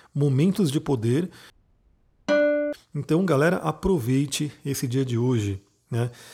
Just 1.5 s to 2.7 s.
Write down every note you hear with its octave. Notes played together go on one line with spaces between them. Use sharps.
D4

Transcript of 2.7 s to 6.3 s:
Então, galera, aproveite esse dia de hoje. Né?